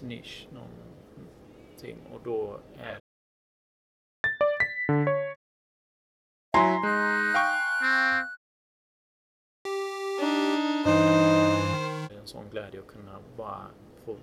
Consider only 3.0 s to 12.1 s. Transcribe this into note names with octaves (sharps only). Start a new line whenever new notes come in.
A6
D5
B6
D3
C#5
F#3 E4 E5 G#5 A#5 C6
G#3 D#4 F#6
F5 G5 C#6
C4
G4
D4 D#4
G2 E3 D#4 C5
D#3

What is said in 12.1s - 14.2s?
det en sån glädje att kunna bara få